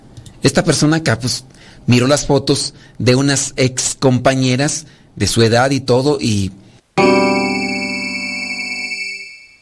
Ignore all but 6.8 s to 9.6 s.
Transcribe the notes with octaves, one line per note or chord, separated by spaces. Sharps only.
B1 F2 G3 D4 F#4 C#7 D7 E7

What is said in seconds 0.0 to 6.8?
Esta persona acá, pues, miró las fotos de unas ex compañeras de su edad y todo, y